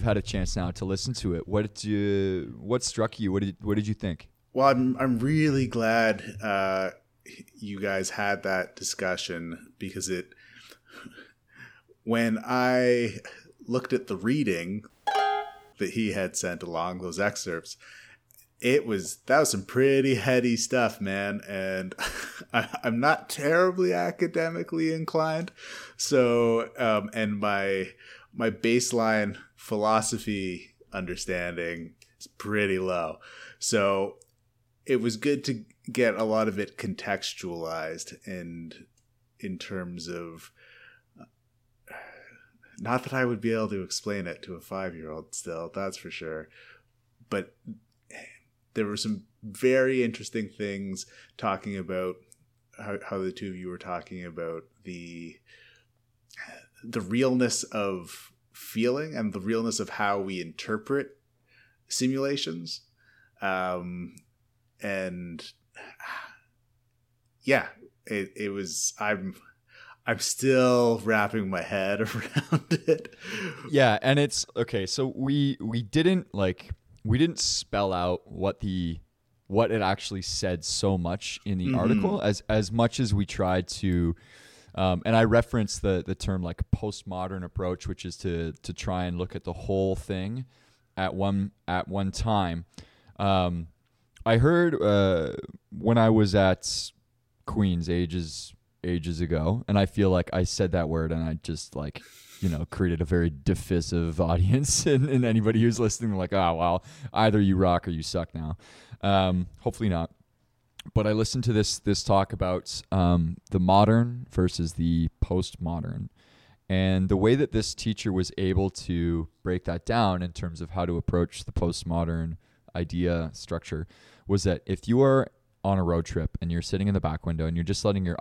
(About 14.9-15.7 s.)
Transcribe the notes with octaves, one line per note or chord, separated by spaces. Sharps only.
G#4 F5 G5 G#5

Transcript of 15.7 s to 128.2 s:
that he had sent along those excerpts, it was that was some pretty heady stuff, man. And I, I'm not terribly academically inclined, so um, and my my baseline philosophy understanding is pretty low. So it was good to get a lot of it contextualized and in terms of not that I would be able to explain it to a five year old still, that's for sure. But there were some very interesting things talking about how, how the two of you were talking about the the realness of feeling and the realness of how we interpret simulations um, and yeah, it, it was. I'm I'm still wrapping my head around it. Yeah, and it's okay. So we we didn't like we didn't spell out what the what it actually said so much in the Mm-hmm. article as as much as we tried to um, and I referenced the the term like postmodern approach, which is to to try and look at the whole thing at one at one time. Um, I heard uh, when I was at Queens ages ages ago, and I feel like I said that word, and I just like you know created a very divisive audience, and, and anybody who's listening like, oh well, either you rock or you suck now. Um, hopefully not but I listened to this this talk about um, the modern versus the postmodern, and the way that this teacher was able to break that down in terms of how to approach the postmodern idea structure was that if you are on a road trip and you're sitting in the back window and you're just letting your